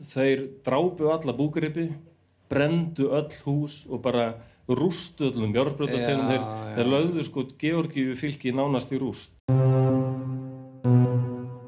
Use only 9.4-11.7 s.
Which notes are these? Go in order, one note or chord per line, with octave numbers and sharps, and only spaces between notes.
C3
B2